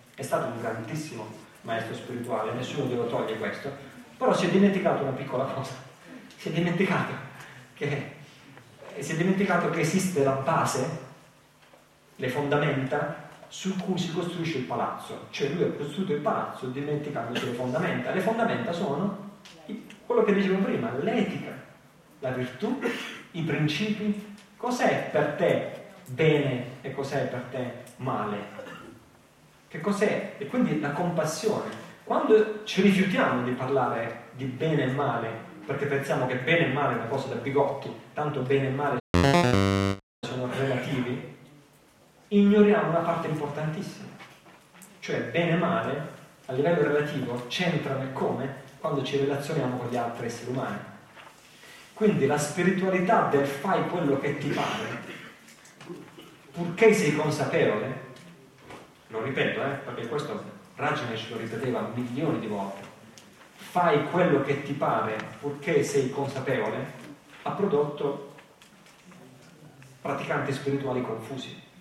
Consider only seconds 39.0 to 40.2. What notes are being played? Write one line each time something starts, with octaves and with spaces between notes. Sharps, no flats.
F2
C#3
F3
B2
G2